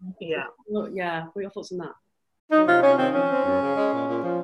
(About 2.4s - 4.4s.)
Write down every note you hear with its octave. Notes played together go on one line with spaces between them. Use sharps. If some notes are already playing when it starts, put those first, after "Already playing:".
F#3 D#4
C3 F4
C3 C#4
D#3 C4
F3 C#4
C4
F#2
C#3
G#3
A#2
A#2
F3